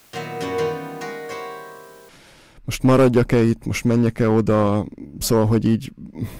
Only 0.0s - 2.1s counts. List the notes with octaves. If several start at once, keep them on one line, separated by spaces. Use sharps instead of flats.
A#2 D#3 F#3 B3 E5
F#2 F#3 G3 E4 C#5
D#3 E3 G3 B3 F4
G#3 F#4 A#4
E4 G4 C5 C#5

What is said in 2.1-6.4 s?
most maradjak-e itt, most menjek-e oda, szóval, hogy így